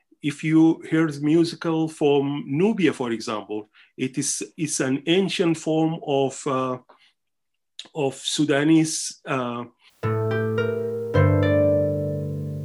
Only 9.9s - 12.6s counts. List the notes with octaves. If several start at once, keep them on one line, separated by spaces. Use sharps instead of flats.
A2 A3
G4
A#4
G2 D3 A3 C5
D5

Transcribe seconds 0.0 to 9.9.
If you hear the musical from Nubia, for example, it is it's an ancient form of uh, of Sudanese uh,